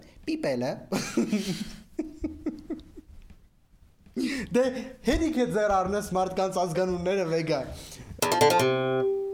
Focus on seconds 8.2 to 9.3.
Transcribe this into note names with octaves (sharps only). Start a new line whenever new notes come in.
E2
F3
D3
F3
C3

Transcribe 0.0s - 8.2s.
Պիպելը Դե հերիք է ձեր առնես մարդկանց ազգանունները վեգա։